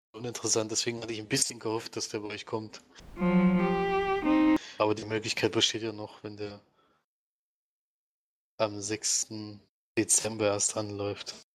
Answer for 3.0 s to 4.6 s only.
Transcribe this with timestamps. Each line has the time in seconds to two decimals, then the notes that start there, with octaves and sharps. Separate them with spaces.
3.19 F3 F#3
3.62 G4
4.25 C4 D#4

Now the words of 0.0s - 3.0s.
uninteressant. Deswegen hatte ich ein bisschen gehofft, dass der bei euch kommt.